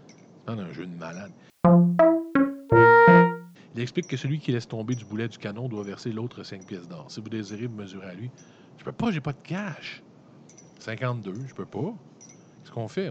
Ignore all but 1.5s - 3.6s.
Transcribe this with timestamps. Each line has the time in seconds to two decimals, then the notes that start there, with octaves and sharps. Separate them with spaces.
1.64 F3
1.99 E4
2.35 C#4
2.72 A#2 A#4
3.07 F3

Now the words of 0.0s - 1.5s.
C'est un jeu de malade.